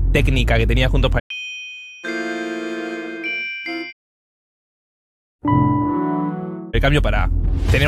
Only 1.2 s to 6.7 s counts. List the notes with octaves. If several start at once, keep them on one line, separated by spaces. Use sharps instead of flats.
D#7 G7
F3 A3 A#3 E4 G6 C7
D7 F#7
F2 C4 E4 F4 C7
F1 A2 D4 B5
E3 F#3 A3